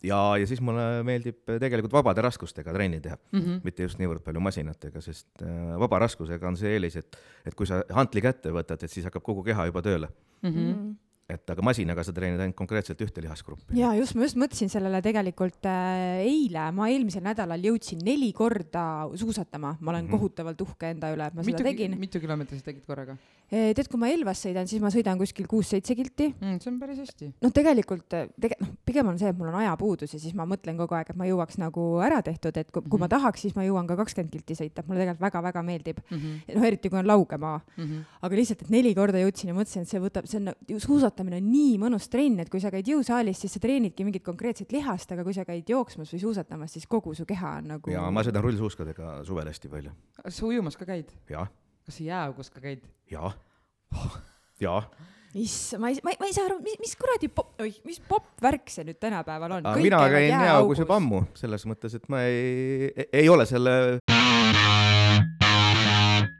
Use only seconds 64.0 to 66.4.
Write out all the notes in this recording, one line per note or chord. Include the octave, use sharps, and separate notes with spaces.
A#2
B2
A#2
A2
G#2
G#2
A2
G#2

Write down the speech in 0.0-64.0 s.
ja, ja siis mulle meeldib tegelikult vabade raskustega trenni teha mm, -hmm. mitte just niivõrd palju masinatega, sest äh, vaba raskusega on see eelis, et, et kui sa hantli kätte võtad, et siis hakkab kogu keha juba tööle mm. -hmm et aga masinaga sa treenid ainult konkreetselt ühte lihasgruppi. ja just, ma just mõtlesin sellele tegelikult äh, eile, ma eelmisel nädalal jõudsin neli korda suusatama, ma olen mm -hmm. kohutavalt uhke enda üle, et ma mitu, seda tegin. mitu kilomeetrit sa tegid korraga? Eh, tead, kui ma Elvas sõidan, siis ma sõidan kuskil kuus-seitse kilti mm,. see on päris hästi. noh, tegelikult eh, tege-, noh, pigem on see, et mul on ajapuudus ja siis ma mõtlen kogu aeg, et ma jõuaks nagu ära tehtud, et kui, kui mm -hmm. ma mhm. tahaks, siis ma jõuan ka kakskümmend kilti sõita, mulle tegelikult väga-väga meeldib mm. -hmm. noh, eriti kui on lauge maa mm. -hmm. aga lihtsalt, et neli korda jõudsin ja mõtlesin, et see võtab, see on, nagu, suusatamine on nii mõnus trenn, et kui sa käid jõusaalis, siis sa treenidki mingit konkreetset lihast, aga kui sa käid jooksmas või suusatamas, siis kogu su keha on nagu. ja ma sõidan rullsuuskadega suvel hästi palju. kas sa ujumas ka käid? kas sa jääaugus ka käid? jah jaa issand, ma ei, ma ei, ma ei saa aru, mis, mis kuradi pop, oih, mis popp-värk see nüüd tänapäeval on? mina käin jääaugus juba ammu, selles mõttes, et ma ei, ei ole selle